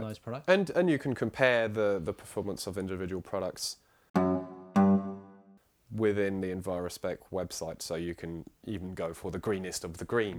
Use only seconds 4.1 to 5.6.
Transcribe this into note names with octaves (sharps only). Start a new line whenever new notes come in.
F#2
G2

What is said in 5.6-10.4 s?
within the EnviroSpec website, so you can even go for the greenest of the green,